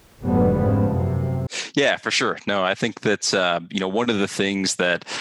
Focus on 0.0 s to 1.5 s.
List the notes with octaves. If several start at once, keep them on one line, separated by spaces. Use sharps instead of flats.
F1 G#2 D3 F#3 G3 B3
G#2 C#3 F3
F#2 C3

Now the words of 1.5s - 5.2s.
Yeah, for sure. No, I think that uh, you know one of the things that